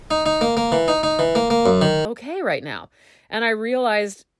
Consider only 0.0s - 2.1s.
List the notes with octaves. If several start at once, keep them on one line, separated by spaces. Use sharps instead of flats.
D#4
D#4
A#3
A#3
E3
D#4
D#4
E3
A#3
A#3
F#2
D#3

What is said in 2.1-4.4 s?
okay right now, and I realized